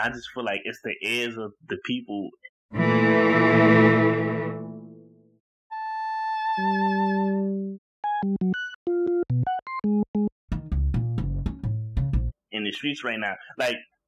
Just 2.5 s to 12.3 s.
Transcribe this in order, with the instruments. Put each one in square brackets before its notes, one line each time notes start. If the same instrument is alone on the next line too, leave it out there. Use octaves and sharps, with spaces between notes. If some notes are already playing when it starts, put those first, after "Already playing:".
[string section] A#2 E3 A3
[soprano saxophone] A5
[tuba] G3
[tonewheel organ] G#5
G3
F#3
F#6
F4
F4
B2
F#5
C6
G#3
G#3
[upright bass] D#3
C#2
A#2
F#1
C#4
A2
C#3
A#1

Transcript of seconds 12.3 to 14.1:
in the streets right now. Like